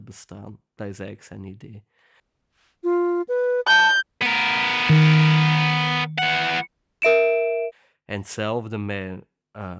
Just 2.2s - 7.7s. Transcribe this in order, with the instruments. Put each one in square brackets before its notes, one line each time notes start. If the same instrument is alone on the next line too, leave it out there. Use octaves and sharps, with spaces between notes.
[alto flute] F4
B4
[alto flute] A5 [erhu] G6
[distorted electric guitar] B3 A#4
[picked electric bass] D#3
[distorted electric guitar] E3 F#5
[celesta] A#4 E5 D7 E7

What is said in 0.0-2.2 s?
bestaan. Dat is eigenlijk zijn idee.